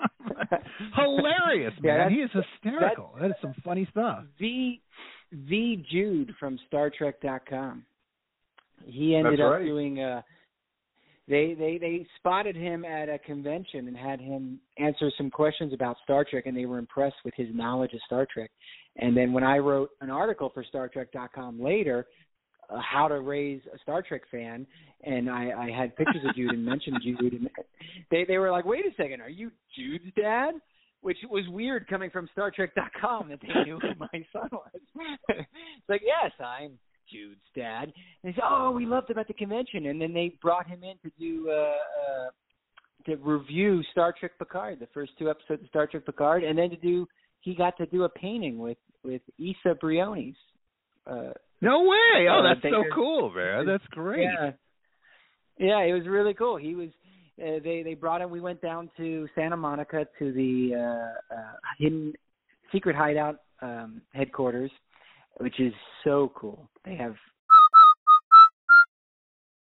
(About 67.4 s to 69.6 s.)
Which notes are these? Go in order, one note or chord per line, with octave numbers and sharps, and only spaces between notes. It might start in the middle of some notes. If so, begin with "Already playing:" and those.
E6
D#6
E6
D#6
D#6
E6
F6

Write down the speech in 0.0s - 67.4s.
Hilarious, man. that's- he is hysterical. That is some funny stuff. the the Jude from StarTrek.com. He ended That's up right. doing uh they they they spotted him at a convention and had him answer some questions about Star Trek and they were impressed with his knowledge of Star Trek. And then when I wrote an article for StarTrek.com later, uh, how to raise a Star Trek fan, and I, I had pictures of Jude and mentioned Jude, and they they were like, "Wait a second, are you Jude's dad?" Which was weird coming from Star StarTrek.com that they knew who my son was. it's like, yes, I'm Jude's dad. And they said, "Oh, we loved him at the convention," and then they brought him in to do uh, uh, to review Star Trek Picard, the first two episodes of Star Trek Picard, and then to do he got to do a painting with with Isa Briones. Uh, No way. Oh, Uh, that's so cool, man. That's great. yeah, yeah, it was really cool. He was. Uh, they they brought him. We went down to Santa Monica to the uh, uh, hidden secret hideout um, headquarters, which is so cool. They have